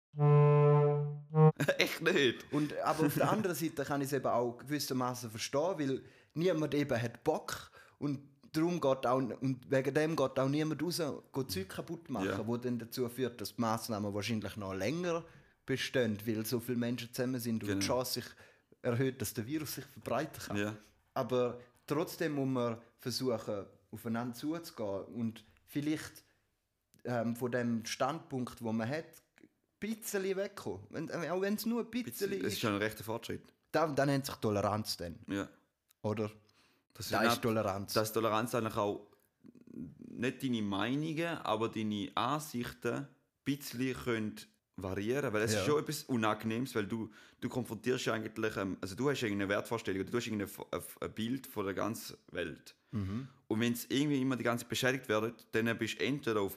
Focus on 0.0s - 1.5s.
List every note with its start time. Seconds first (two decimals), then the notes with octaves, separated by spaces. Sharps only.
0.16 D3
1.33 D#3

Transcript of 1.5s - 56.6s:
Bock. Echt nicht. Und, aber auf der anderen Seite kann ich es eben auch gewissermaßen verstehen, weil niemand eben hat Bock und darum geht auch, und wegen dem geht auch niemand raus, geht Zeug kaputt machen, ja. wo dann dazu führt, dass die Massnahmen wahrscheinlich noch länger bestehen, weil so viele Menschen zusammen sind und genau. die Chance sich erhöht, dass der Virus sich verbreiten kann. Ja. Aber trotzdem muss man versuchen, aufeinander zuzugehen und vielleicht ähm, von dem Standpunkt, wo man hat, ein bisschen wegkommen. Wenn, auch wenn es nur ein bisschen ist. Das ist schon ein rechter Fortschritt. Dann, dann nennt sich Toleranz dann. Ja. Oder? Das da ist Toleranz. Dass Toleranz eigentlich auch nicht deine Meinungen, aber deine Ansichten ein bisschen können variieren weil es ja. ist schon etwas Unangenehmes, weil du, du konfrontierst ja eigentlich, ähm, also du hast irgendeine Wertvorstellung, du hast ein Bild von der ganzen Welt. Mhm. Und wenn es irgendwie immer die ganze Zeit beschädigt wird, dann bist du entweder auf